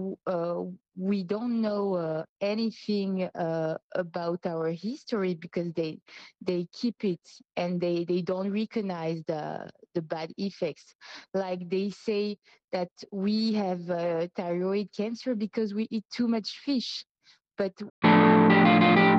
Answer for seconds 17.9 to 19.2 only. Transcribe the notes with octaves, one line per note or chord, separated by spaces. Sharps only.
A2 F3 A3 D4 A4
G4
F4
F4
G4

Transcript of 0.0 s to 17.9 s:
uh, we don't know uh, anything uh, about our history because they they keep it and they they don't recognize the the bad effects. Like they say that we have uh, thyroid cancer because we eat too much fish but